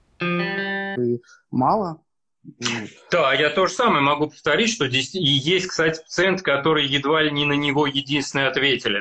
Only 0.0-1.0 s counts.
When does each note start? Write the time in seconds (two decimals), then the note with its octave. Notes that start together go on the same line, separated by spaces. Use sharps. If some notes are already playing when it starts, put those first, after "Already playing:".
0.21 F3
0.39 G3
0.58 G3